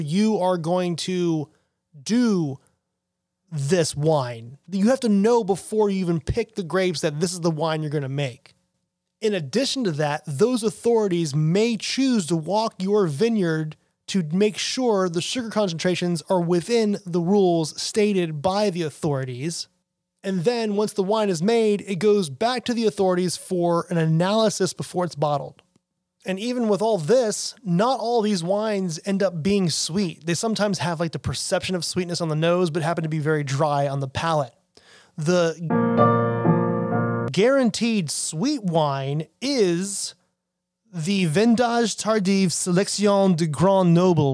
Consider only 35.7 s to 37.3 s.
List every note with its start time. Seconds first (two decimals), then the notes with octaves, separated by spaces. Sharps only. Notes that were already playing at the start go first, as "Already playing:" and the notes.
Already playing: A#2 F3 A#3
35.97 A#2 D5
36.44 F3 A#3
36.91 A#2